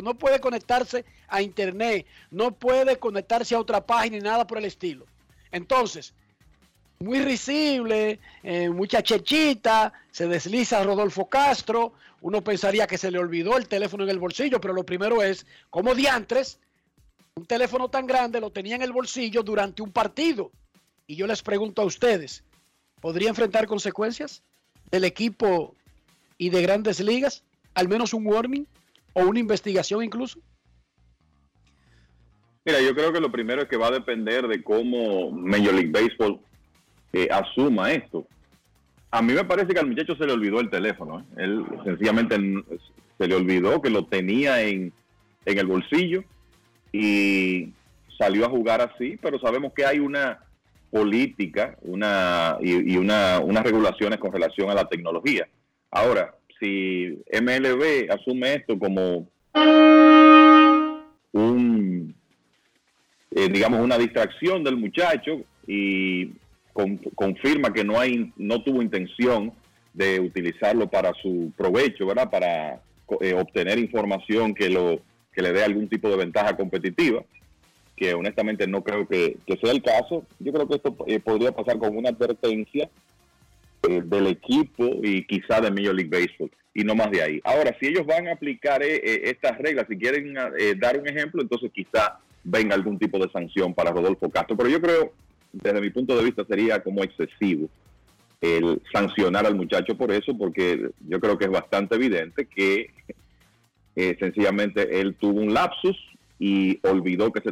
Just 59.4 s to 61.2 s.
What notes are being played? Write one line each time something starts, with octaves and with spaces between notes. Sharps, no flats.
C#4 D#4